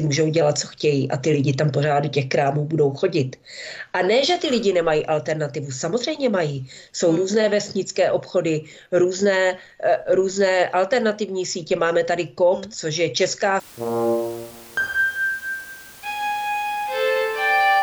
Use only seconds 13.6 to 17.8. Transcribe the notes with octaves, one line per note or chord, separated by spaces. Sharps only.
A#2
G6
G#5
A4 C5
D5 G5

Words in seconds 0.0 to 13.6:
můžou dělat, co chtějí a ty lidi tam pořád do těch krámů budou chodit. A ne, že ty lidi nemají alternativu, samozřejmě mají. Jsou hmm. různé vesnické obchody, různé, uh, různé alternativní sítě. Máme tady KOP, což je česká